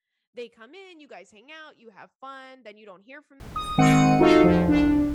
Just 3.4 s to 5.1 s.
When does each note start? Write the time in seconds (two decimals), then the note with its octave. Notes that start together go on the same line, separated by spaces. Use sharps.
3.56 D#6
3.78 D#3 G#3 C4 F#5 C#7 D#7
4.19 D#4 F4 F#4 A4 D#5 F5
4.43 E2 F3
4.68 C2 D4